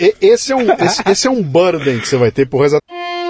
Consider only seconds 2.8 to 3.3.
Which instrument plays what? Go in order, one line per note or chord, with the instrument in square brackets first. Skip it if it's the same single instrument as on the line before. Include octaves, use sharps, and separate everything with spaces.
[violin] F4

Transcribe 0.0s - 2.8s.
esse é um, esse, esse é um burden que você vai ter pro resto da